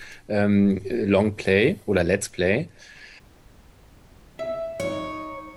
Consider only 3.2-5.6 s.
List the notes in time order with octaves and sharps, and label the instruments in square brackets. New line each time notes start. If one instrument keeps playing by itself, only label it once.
[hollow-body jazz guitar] E5
[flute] D#4 [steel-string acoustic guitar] C#5